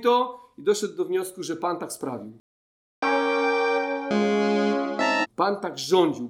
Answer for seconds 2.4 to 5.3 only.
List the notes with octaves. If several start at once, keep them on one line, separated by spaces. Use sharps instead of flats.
C#4 A#4 G5 D6
G#3 F4
C4 D#4 E5 A5 A#5